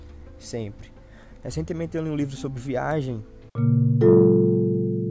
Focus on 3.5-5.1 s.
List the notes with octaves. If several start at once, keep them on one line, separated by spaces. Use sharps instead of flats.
A#2 C#3 A#3
F#3 G#3 F4 A4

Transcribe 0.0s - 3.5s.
Sempre. Recentemente eu li um livro sobre viagem